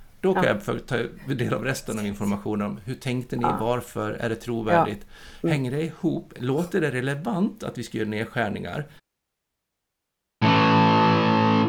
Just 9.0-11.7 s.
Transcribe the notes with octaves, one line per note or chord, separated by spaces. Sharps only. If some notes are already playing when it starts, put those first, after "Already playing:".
A2 E3